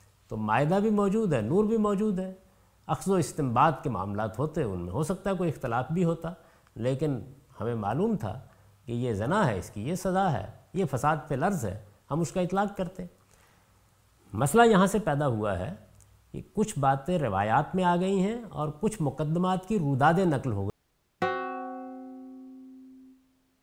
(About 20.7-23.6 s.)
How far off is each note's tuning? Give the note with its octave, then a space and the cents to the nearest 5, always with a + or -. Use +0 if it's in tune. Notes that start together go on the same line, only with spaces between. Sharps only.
C4 +0 F#4 +15